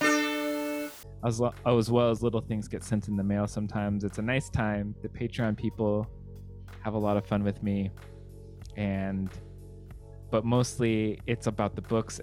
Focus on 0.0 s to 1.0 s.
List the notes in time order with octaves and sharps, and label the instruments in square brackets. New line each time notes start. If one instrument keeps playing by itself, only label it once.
[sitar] D4 A4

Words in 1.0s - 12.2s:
As, lo- oh, as well as little things get sent in the mail sometimes. It's a nice time. The patreon people have a lot of fun with me. And but mostly it's about the books.